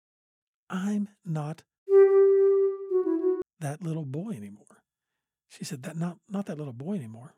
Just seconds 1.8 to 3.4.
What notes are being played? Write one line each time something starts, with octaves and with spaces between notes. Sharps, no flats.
G4
G4
F#4
E4
F#4